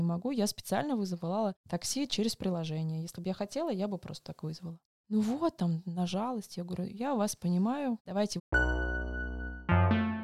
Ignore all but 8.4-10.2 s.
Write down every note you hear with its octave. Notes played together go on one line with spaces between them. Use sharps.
B1 F#6
F#2 F3
A3